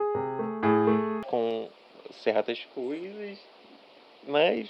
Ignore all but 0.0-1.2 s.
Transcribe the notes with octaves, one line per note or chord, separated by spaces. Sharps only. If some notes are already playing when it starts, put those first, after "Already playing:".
Already playing: G#4
C3
A3
A2 G#4
A3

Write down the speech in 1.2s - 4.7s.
com certas coisas, mas